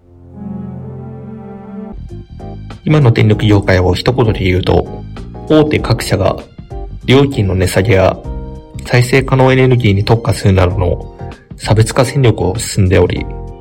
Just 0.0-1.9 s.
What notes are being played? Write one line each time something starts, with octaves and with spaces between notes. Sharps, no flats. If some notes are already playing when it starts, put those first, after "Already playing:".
Already playing: F2 C3
F#3 G#3
G3 A3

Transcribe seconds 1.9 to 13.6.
今の電力業界を一言で言うと、大手各社が料金の値下げや再生可能エネルギーに特化するなどの差別化戦略を進んでおり、